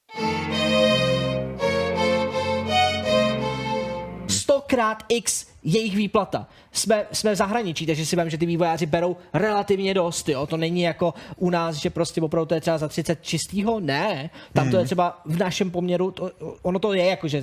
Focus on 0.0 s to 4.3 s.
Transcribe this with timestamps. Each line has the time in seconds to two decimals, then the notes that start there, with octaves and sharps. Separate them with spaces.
0.16 F2 D#3 A3 A4
0.52 C5 D#5
0.88 C2 C3 F3
1.60 F2 C#3 F3 A3 A#4 C#5
1.96 A4 C5
2.32 F#2 C#3 A3 A4 C5
2.68 D#5 F#5
3.05 C2 C3 D#3 A3 C5 D#5
3.42 A4 C5
3.77 C2 A#2 F3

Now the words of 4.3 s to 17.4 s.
100 krát x jejich výplata. Jsme, jsme v zahraničí, takže si vím, že ty vývojáři berou relativně dost, jo. To není jako u nás, že prostě opravdu to je třeba za 30 čistýho, ne. Tam to je Hmm. třeba v našem poměru, to, ono to je jako, že